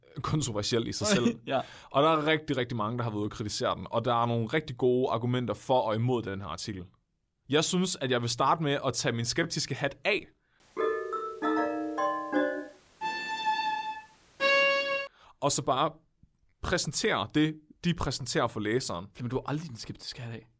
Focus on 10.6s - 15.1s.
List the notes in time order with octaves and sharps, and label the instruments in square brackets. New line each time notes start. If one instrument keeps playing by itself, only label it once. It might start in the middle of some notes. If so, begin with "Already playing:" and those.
[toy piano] F#4 G4 A4 A#4 D#5
E6
D#4 A4 D#5 F5 A#5 E6
A#4 D5 F5 A#5
D5 D#5 G5 C6
D4 F#4 C5 D5 D#5
[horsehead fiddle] A5
C#5